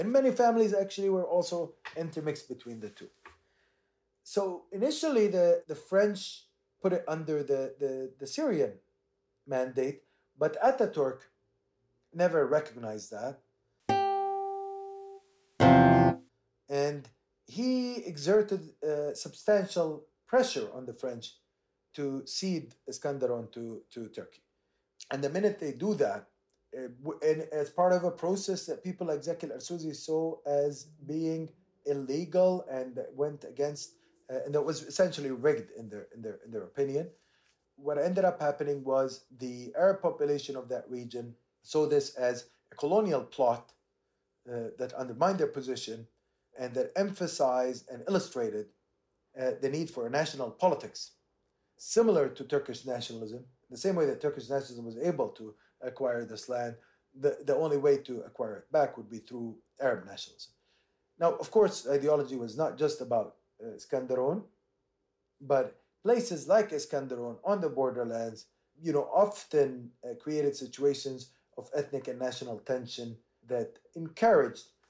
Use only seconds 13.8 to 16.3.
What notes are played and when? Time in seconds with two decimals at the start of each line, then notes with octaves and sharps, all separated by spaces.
13.89 G4
15.60 E2 C3 F3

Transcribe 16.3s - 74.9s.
and he exerted uh, substantial pressure on the French to cede Iskandaron to, to Turkey. And the minute they do that, and as part of a process that people like Zaki Arsuzi saw as being illegal and went against, uh, and that was essentially rigged in their in their in their opinion. What ended up happening was the Arab population of that region saw this as a colonial plot uh, that undermined their position and that emphasized and illustrated uh, the need for a national politics similar to Turkish nationalism, the same way that Turkish nationalism was able to acquire this land, the, the only way to acquire it back would be through Arab nationalism. Now, of course, ideology was not just about uh, but places like Iskandaron on the borderlands, you know, often uh, created situations of ethnic and national tension that encouraged